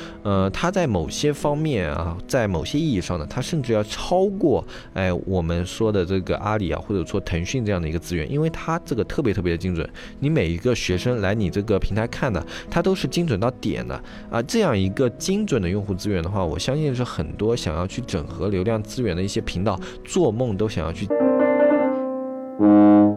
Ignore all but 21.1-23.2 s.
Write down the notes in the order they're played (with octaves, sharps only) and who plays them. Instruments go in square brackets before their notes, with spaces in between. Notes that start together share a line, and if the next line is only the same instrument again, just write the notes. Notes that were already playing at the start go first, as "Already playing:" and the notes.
Already playing: [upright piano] A#3 D4
C4
D4
D4
D4
C4
[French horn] G#2